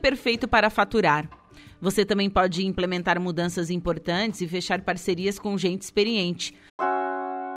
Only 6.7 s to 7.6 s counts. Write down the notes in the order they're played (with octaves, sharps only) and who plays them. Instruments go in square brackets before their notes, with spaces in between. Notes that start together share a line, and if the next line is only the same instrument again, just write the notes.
[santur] C#4 F#4 E5 C6